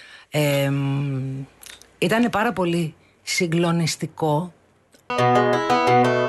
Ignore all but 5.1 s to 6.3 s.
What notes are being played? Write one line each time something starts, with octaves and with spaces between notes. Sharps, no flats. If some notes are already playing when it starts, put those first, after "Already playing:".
Already playing: B3
B2
G#3
E4
B3
B2
A3